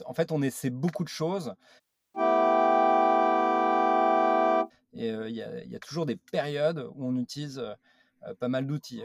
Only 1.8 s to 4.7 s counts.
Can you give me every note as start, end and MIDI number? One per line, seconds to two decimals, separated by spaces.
2.17 4.61 57
2.17 4.61 59
2.17 4.61 64
2.17 4.61 67
2.17 4.61 79